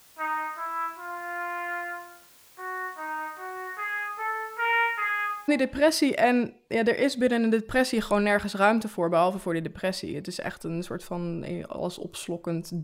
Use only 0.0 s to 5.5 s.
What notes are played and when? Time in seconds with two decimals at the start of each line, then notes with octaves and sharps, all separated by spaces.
0.18 D#4
0.57 E4
0.98 F4
2.58 F#4
2.98 D#4
3.38 F#4
3.78 G#4
4.18 A4
4.58 A#4
4.98 G#4